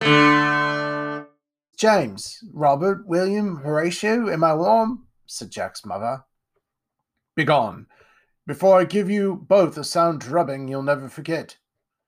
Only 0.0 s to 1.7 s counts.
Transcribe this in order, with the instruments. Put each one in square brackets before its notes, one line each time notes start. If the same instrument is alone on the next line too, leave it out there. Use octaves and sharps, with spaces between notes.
[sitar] D3 A3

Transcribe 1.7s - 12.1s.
James, Robert, William, Horatio. Am I warm? said Jack's mother. Begone. Before I give you both a sound drubbing you'll never forget.